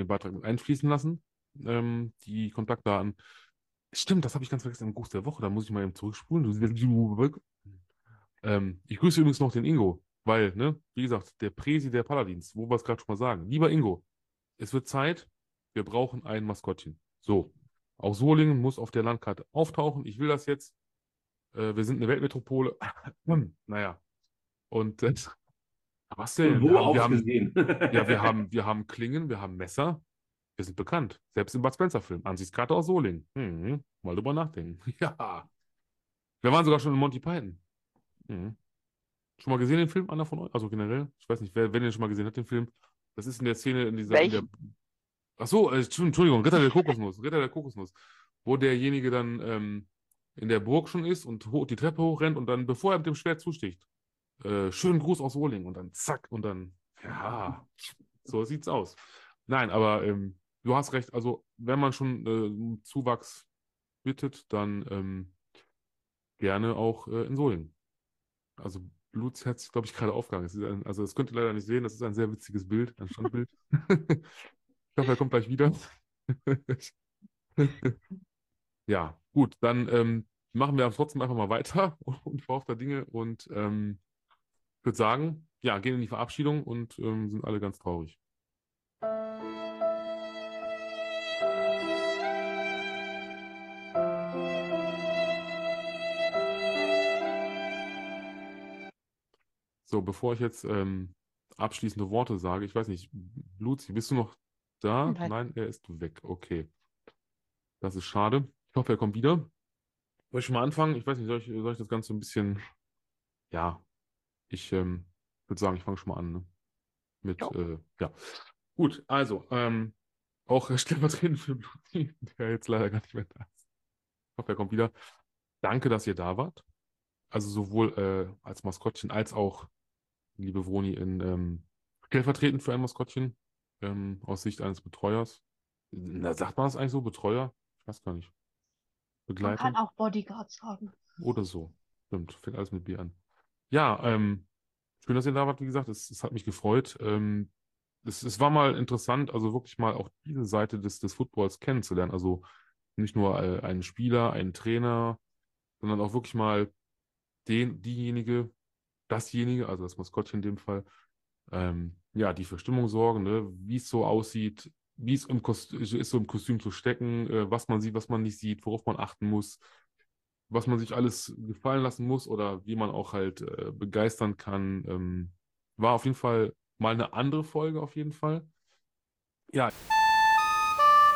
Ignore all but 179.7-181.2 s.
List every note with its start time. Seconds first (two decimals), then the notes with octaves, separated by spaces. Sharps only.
179.90 A5
180.38 D#6
180.79 D5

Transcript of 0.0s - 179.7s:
den Beitrag mit einfließen lassen, ähm, die Kontaktdaten. Stimmt, das habe ich ganz vergessen im Gruß der Woche, da muss ich mal eben zurückspulen. Ähm, ich grüße übrigens noch den Ingo, weil, ne, wie gesagt, der Präsi der Paladins, wo wir es gerade schon mal sagen. Lieber Ingo, es wird Zeit, wir brauchen ein Maskottchen. So, Auch Solingen muss auf der Landkarte auftauchen. Ich will das jetzt. Äh, wir sind eine Weltmetropole. naja. Und äh, was denn? Wo Wir haben, ja, wir haben, wir haben Klingen, wir haben Messer. Wir sind bekannt. Selbst im Bud Spencer-Film. Ansichtskarte aus Solingen. Mhm. Mal drüber nachdenken. Ja. Wir waren sogar schon in Monty Python. Mhm. Schon mal gesehen den Film, einer von euch? Also generell? Ich weiß nicht, wer, wenn ihr schon mal gesehen hat, den Film. Das ist in der Szene, in dieser. In der, ach so, äh, Entschuldigung, Ritter der Kokosnuss. Ritter der Kokosnuss. Wo derjenige dann ähm, in der Burg schon ist und hoch, die Treppe hochrennt und dann, bevor er mit dem Schwert zusticht, äh, schönen Gruß aus Solingen und dann zack und dann, ja, so sieht's aus. Nein, aber ähm, du hast recht. Also, wenn man schon äh, Zuwachs bittet, dann ähm, gerne auch äh, in Solingen. Also, Bluts hat sich, glaube ich, gerade aufgegangen. Ein, also, das könnt ihr leider nicht sehen. Das ist ein sehr witziges Bild, ein Standbild. ich hoffe, er kommt gleich wieder. ja, gut, dann ähm, machen wir trotzdem einfach mal weiter und der Dinge und ähm, würde sagen, ja, gehen in die Verabschiedung und ähm, sind alle ganz traurig. Bevor ich jetzt ähm, abschließende Worte sage, ich weiß nicht, Luzi, bist du noch da? Nein. Nein, er ist weg. Okay. Das ist schade. Ich hoffe, er kommt wieder. Soll ich schon mal anfangen? Ich weiß nicht, soll ich, soll ich das Ganze ein bisschen, ja, ich ähm, würde sagen, ich fange schon mal an, ne? Mit, äh, ja. Gut, also, ähm, auch stellvertretend für Luzi, der jetzt leider gar nicht mehr da ist. Ich hoffe, er kommt wieder. Danke, dass ihr da wart. Also sowohl äh, als Maskottchen als auch, liebe Vroni, in ähm, stellvertretend für ein Maskottchen ähm, aus Sicht eines Betreuers. Na, sagt man das eigentlich so? Betreuer? Ich weiß gar nicht. Man Begleiter? kann auch Bodyguard sagen. Oder so. Stimmt, fängt alles mit B an. Ja, ähm, schön, dass ihr da wart, wie gesagt. Es, es hat mich gefreut. Ähm, es, es war mal interessant, also wirklich mal auch diese Seite des, des Footballs kennenzulernen. Also nicht nur äh, einen Spieler, einen Trainer, sondern auch wirklich mal den, diejenige, dasjenige, also das Maskottchen in dem Fall, ähm, ja, die für Stimmung sorgen, ne? Wie es so aussieht, wie es im Kostüm, ist, so im Kostüm zu stecken, äh, was man sieht, was man nicht sieht, worauf man achten muss, was man sich alles gefallen lassen muss oder wie man auch halt äh, begeistern kann. Ähm, war auf jeden Fall mal eine andere Folge, auf jeden Fall. Ja,